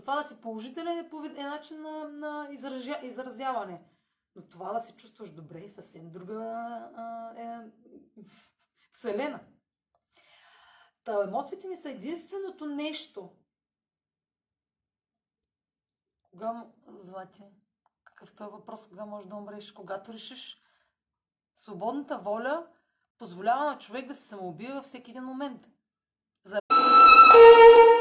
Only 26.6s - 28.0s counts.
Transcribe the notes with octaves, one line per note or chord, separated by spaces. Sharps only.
E6
A#4